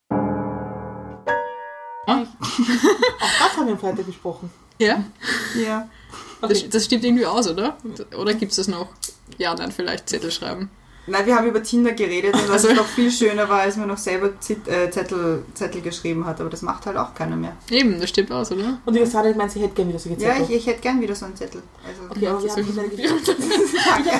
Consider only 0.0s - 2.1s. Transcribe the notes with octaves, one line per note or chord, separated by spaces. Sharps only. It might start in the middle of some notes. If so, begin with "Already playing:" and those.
D#1 D2 G#3
B4 D5 A#5 G#6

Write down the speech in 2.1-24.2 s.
Auch das haben wir am Freitag besprochen. Ja, Ja. Das, das stimmt irgendwie aus, oder? Oder gibt es das noch? Ja, nein, vielleicht Zettel schreiben. Nein, wir haben über Tinder geredet und was Also- noch viel schöner war, als man noch selber Zit äh, Zettel, Zettel geschrieben hat, aber das macht halt auch keiner mehr. Eben, das stimmt aus, oder? Und die Kasane meint, sie hätte gerne wieder so Ja, Zettel. ich, ich hätte gern wieder so einen Zettel. Also, Okay, aber wir Das haben ist eine wirklich- Geschichte.